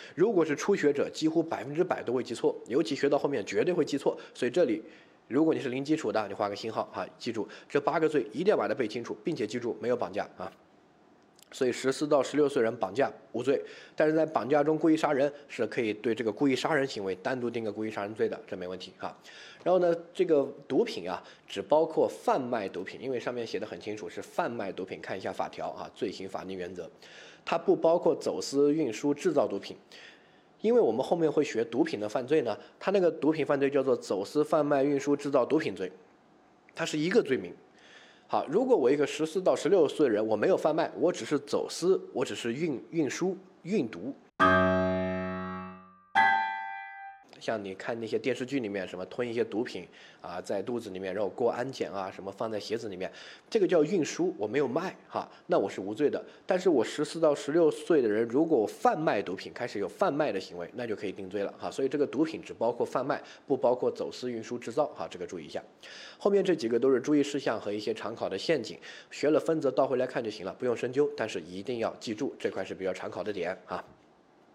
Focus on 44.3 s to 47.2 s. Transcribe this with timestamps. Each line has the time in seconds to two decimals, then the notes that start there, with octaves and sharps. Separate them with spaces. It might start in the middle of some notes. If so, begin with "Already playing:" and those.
44.40 F#2 D6 D#6 G6 G#6
46.15 G5 A5 G6 G#6 B6